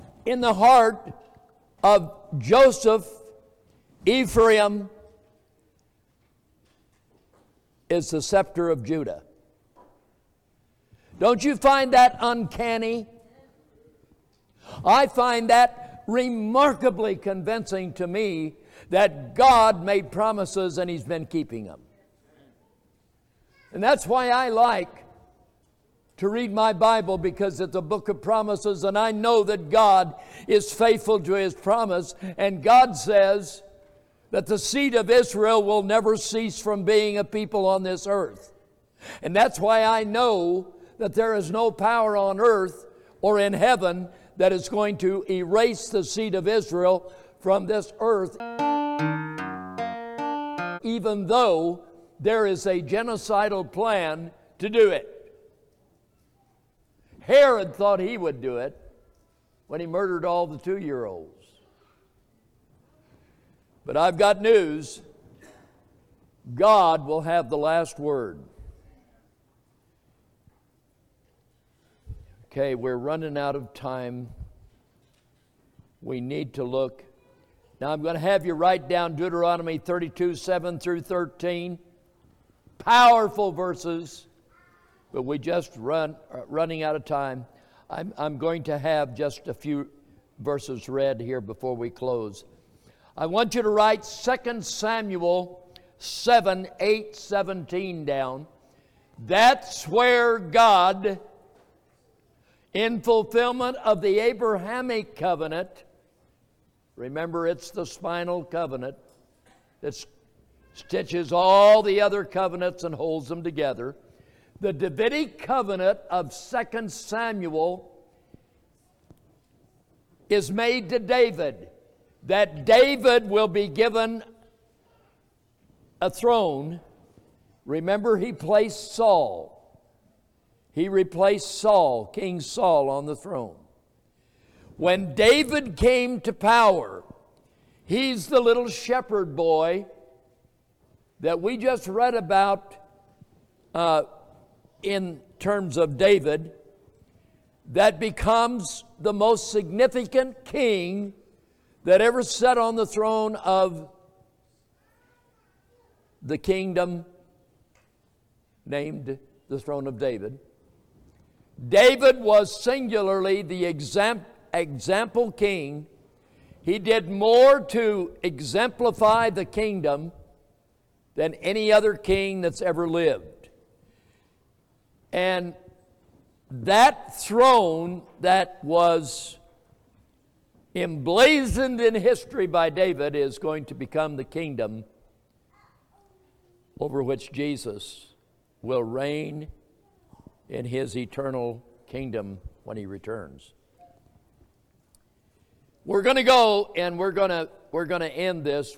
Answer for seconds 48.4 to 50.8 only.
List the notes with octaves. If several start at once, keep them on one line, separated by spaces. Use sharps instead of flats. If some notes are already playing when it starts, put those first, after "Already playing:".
Already playing: A#3
D4
D#3
F#2
A#3
D4
F3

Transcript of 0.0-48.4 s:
in the heart of Joseph, Ephraim, is the scepter of Judah. Don't you find that uncanny? I find that remarkably convincing to me that God made promises and He's been keeping them. And that's why I like to read my Bible because it's a book of promises, and I know that God is faithful to His promise. And God says that the seed of Israel will never cease from being a people on this earth. And that's why I know that there is no power on earth or in heaven that is going to erase the seed of Israel from this earth,